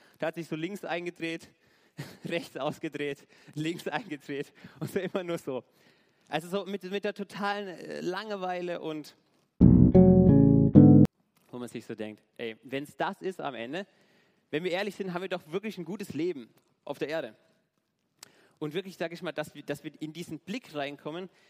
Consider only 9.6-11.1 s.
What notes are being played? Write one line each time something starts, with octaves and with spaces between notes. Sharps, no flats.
F1 B1
F1 F#3
A1 C#3
G#2 D3 B3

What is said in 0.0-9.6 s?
der hat sich so links eingedreht, rechts ausgedreht, links eingedreht und so immer nur so. Also so mit, mit der totalen äh, Langeweile und